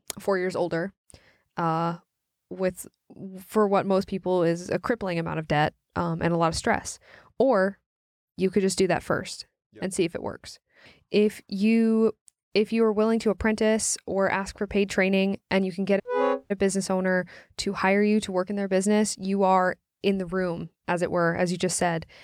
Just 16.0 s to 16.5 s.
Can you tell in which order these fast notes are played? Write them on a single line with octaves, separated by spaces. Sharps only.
B4 G#4 C4 C#5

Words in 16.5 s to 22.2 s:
a business owner to hire you to work in their business, you are in the room, as it were, as you just said.